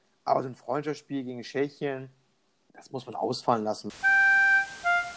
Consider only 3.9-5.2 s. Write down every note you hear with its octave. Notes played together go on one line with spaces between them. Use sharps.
G5
F5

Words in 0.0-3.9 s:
aber so ein Freundschaftsspiel gegen Tschechien, das muss man ausfallen lassen.